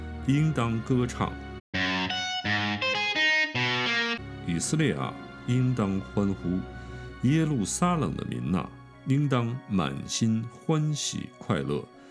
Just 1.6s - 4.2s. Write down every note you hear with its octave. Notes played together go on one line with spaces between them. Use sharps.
F#2
F#5
G#2
C5
G#4
D#4
B2
A#3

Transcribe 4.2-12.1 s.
以色列啊。应当欢呼，耶路撒冷的民呐，应当满心欢喜快乐。